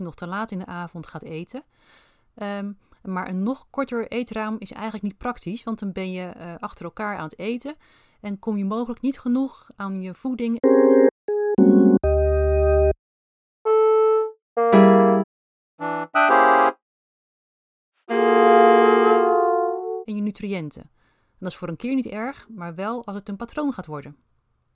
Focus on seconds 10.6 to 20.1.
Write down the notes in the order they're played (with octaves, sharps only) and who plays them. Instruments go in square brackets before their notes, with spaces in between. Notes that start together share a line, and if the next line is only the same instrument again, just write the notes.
[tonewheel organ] C4 C#4 G4 G#4 A#4 C5
G#4
G3 G#3 A#3 C4 C#4 F#4
D2 G4 D#5
[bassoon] A4
A#3
[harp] G3 E4 G#4
[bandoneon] E3 D4
D4 E5 G5 D#6 E6 F#6
A#3 C#4 E4 G4 G#4 C5
[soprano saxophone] A#3 [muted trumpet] F4 [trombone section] F#4 A4 [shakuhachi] G#4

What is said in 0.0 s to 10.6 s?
nog te laat in de avond gaat eten. Um, maar een nog korter eetraam is eigenlijk niet praktisch, want dan ben je uh, achter elkaar aan het eten en kom je mogelijk niet genoeg aan je voeding